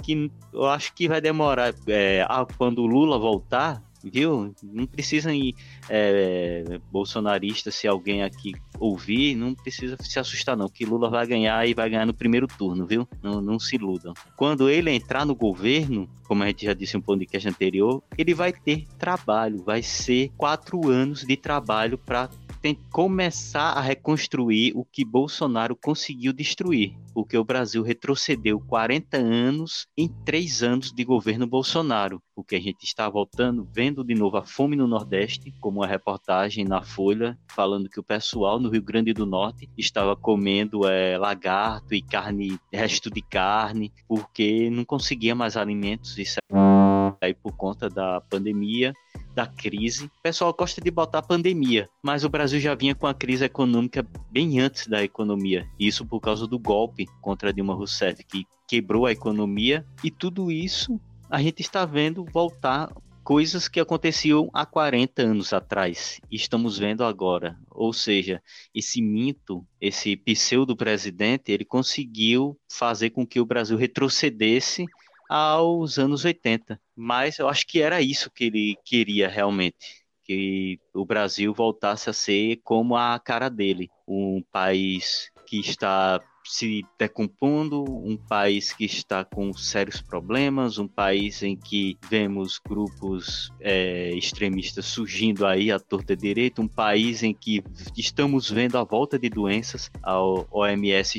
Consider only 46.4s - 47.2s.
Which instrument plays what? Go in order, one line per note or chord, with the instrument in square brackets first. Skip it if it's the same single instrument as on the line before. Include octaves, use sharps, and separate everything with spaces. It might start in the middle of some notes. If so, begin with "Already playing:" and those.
[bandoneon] G2 [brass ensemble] G3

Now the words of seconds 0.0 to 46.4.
que eu acho que vai demorar. É, quando o Lula voltar, viu? Não precisa ir é, bolsonarista, se alguém aqui ouvir, não precisa se assustar não, que Lula vai ganhar e vai ganhar no primeiro turno, viu? Não, não se iludam. Quando ele entrar no governo, como a gente já disse em um podcast anterior, ele vai ter trabalho, vai ser quatro anos de trabalho para tem que começar a reconstruir o que Bolsonaro conseguiu destruir, porque o Brasil retrocedeu 40 anos em três anos de governo Bolsonaro, porque a gente está voltando, vendo de novo a fome no Nordeste, como a reportagem na Folha, falando que o pessoal no Rio Grande do Norte estava comendo é, lagarto e carne, resto de carne, porque não conseguia mais alimentos, isso